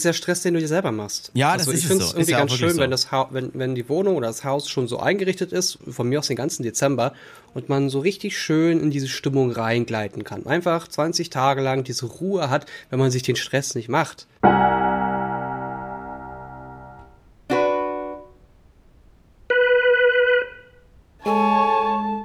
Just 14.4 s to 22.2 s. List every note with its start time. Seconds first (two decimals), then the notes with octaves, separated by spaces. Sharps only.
14.43 C2 F#5 G#5
17.50 D4 F#4 B4
19.50 B4
21.26 G#3 A4 C#5 G#5 A5